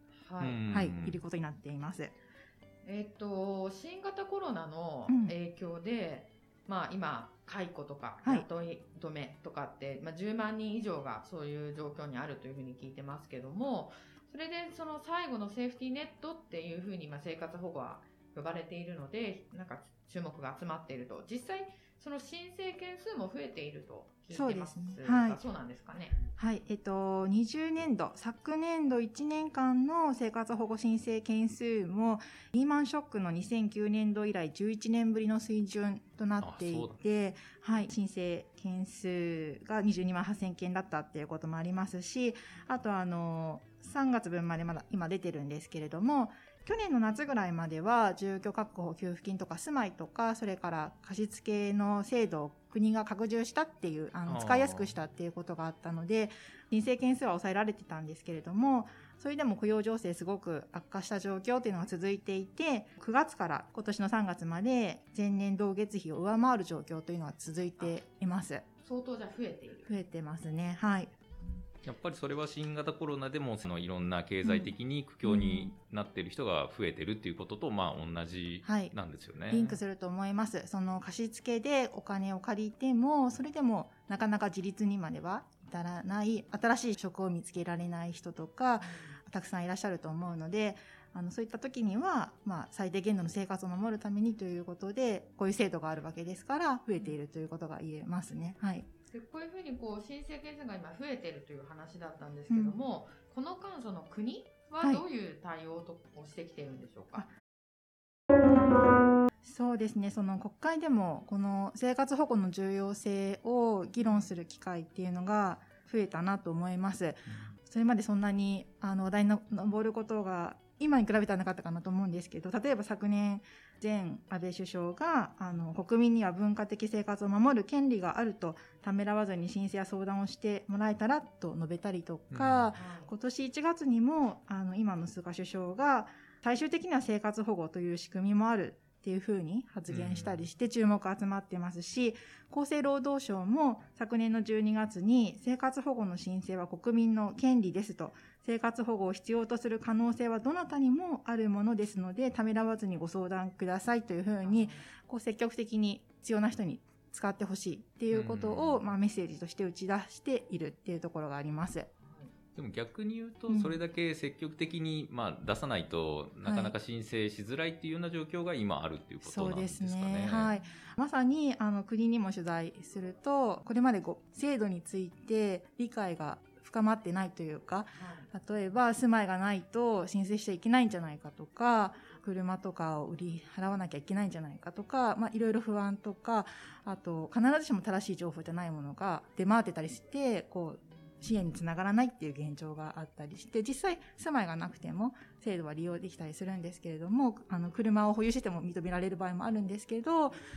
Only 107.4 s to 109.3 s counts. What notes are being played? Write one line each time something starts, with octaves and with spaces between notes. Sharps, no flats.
C#4
C4
C4
B3
B3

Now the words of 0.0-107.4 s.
はい、はい、いることになっています。えっ、と、新型コロナの影響で、うん、まあ今、解雇とか雇い止めとかって、はい、まあ、10万人以上がそういう状況にあるというふうに聞いてますけども、それでその最後のセーフティーネットっていうふうに、まあ、生活保護は呼ばれているので、なんか注目が集まっていると。実際、その申請件数も増えていると聞いてます。そうですね。はい。そうなんですかね。はい。えっと、20年度、昨年度1年間の生活保護申請件数も、リーマンショックの2009年度以来11年ぶりの水準となっていて、はい。申請件数が22万8000件だったっていうこともありますし、あとあの、3月分までまだ今出てるんですけれども、去年の夏ぐらいまでは住居確保給付金とか住まいとか、それから貸付の制度を国が拡充したっていう、あの、使いやすくしたっていうことがあったので、申請件数は抑えられてたんですけれども、それでも雇用情勢すごく悪化した状況っていうのが続いていて、9月から今年の3月まで前年同月比を上回る状況というのは続いています。相当じゃ増えている増えてますね。はい。やっぱりそれは新型コロナでもそのいろんな経済的に苦境になっている人が増えてるっていうこととまあ同じなんですよね、はい、リンクすると思います。その貸付でお金を借りても、それでもなかなか自立にまでは至らない、新しい職を見つけられない人とか、たくさんいらっしゃると思うので、あの、そういった時には、まあ、最低限度の生活を守るためにということで、こういう制度があるわけですから、増えているということが言えますね。はい。でこういうふうにこう申請件数が今増えてるという話だったんですけども、うん、この間その国はどういう対応と、をしてきているんでしょうか？